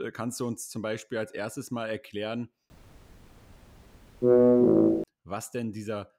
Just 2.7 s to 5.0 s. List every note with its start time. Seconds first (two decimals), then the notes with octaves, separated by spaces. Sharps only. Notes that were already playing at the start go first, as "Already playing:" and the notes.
4.23 B2
4.61 A1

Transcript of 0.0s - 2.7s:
äh, kannst du uns zum Beispiel als erstes mal erklären,